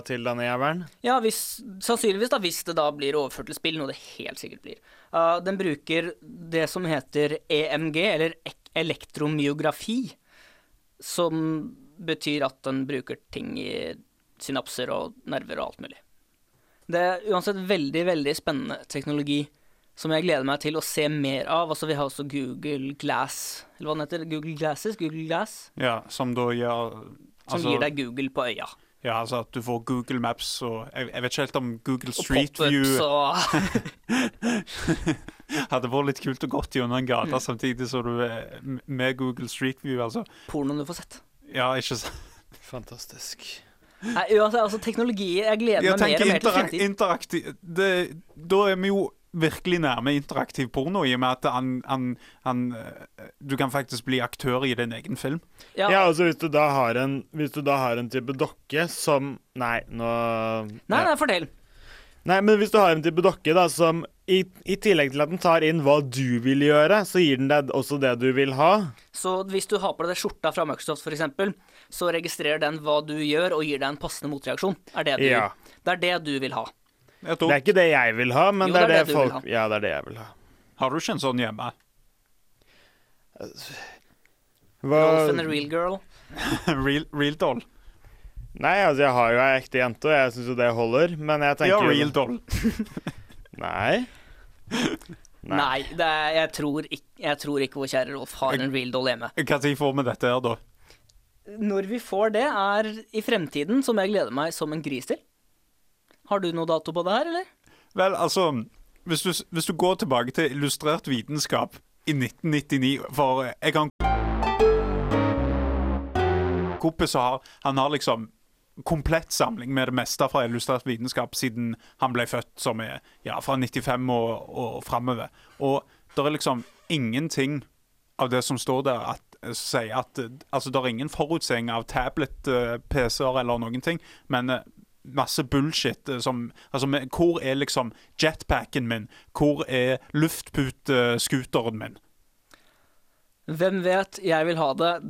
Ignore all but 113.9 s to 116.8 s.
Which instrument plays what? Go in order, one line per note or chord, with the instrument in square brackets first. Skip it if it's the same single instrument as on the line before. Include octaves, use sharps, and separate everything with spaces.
[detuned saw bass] A1 [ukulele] F4 G5
[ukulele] G4 A5
[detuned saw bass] G1 [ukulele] A4 G#5
[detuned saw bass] G#2 [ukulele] C#4 D#4 A#4
[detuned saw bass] C2
[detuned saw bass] F2 [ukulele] F#4 G4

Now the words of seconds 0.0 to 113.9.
til denne jævelen? Ja, hvis, sannsynligvis da, hvis det da blir overført til spill, noe det helt sikkert blir. Uh, den bruker det som heter EMG, eller ek elektromyografi, som betyr at den bruker ting i synapser og nerver og alt mulig. Det er uansett veldig, veldig spennende teknologi som jeg gleder meg til å se mer av. Altså, vi har også Google Glass, eller hva den heter? Google Glasses? Google Glass? Ja, som da gjør Som altså, gir deg Google på øya. Ja, altså at du får Google Maps og Jeg, jeg vet ikke helt om Google Og Street View og hadde vært litt kult å gått gjennom en gate samtidig som du er med Google Street View, altså. pornoen du får sett. Ja, ikke sant? Fantastisk. Nei, uansett, altså teknologi Jeg gleder Jeg meg mer og mer til fremtiden. interaktiv det, Da er vi jo virkelig nærme interaktiv porno, i og med at han, han, han eh, Du kan faktisk bli aktør i din egen film. Ja, Ja, altså hvis du da har en, hvis du da har en type dokke som Nei, nå Nei, nei, fortell. Nei, men hvis du har en type dokke da som i, i tillegg til at den tar inn hva du vil gjøre, så gir den deg også det du vil ha. Så hvis du har på deg skjorta fra Microsoft f.eks., så registrerer den hva du gjør, og gir deg en passende motreaksjon. Er det, du, Ja. det er det du vil ha. Det er ikke det jeg vil ha, men Jo, det er det det, er folk ha. Ja, det er det jeg vil ha. har du ikke en sånn hjemme? Rolf and a real girl. real, real doll. Nei, altså, jeg har jo ei ekte jente, og jeg syns jo det holder, men jeg tenker Ja, real doll. Nei. Nei, det er, jeg, tror ikke, jeg tror ikke vår kjære Rolf har en real doll hjemme. Når får vi dette her, da? Når vi får det, er i fremtiden, som jeg gleder meg som en gris til. Har du noe dato på det her, eller? Vel, altså hvis du, hvis du går tilbake til illustrert vitenskap i 1999 For jeg har en